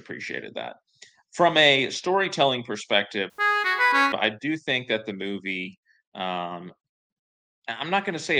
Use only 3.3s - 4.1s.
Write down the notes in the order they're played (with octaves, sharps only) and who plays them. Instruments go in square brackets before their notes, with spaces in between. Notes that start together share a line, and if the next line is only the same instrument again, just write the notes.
[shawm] G#4
F#4
B4
C#4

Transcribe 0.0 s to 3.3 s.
appreciated that. From a storytelling perspective,